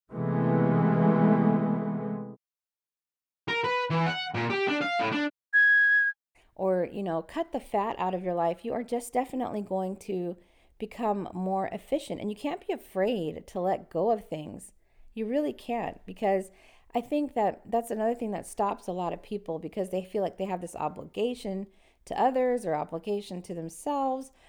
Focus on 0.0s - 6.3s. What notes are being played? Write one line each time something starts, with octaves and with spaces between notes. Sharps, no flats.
C3 E3 G#3 A3 B3
A#4
B4
E3
F#5
A#2
G4
D4
F5
A2
D4
G#6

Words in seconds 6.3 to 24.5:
or you know cut the fat out of your life you are just definitely going to become more efficient. And you can't be afraid to let go of things. You really can't because i think that that's another thing that stops a lot of people because they feel like they have this obligation to others or obligation to themselves